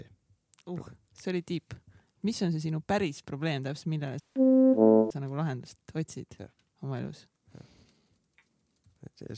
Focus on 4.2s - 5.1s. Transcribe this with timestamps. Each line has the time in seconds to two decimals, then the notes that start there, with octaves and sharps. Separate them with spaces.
4.37 C4
4.75 A2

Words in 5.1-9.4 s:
sa nagu lahendust otsid ja. oma elus? et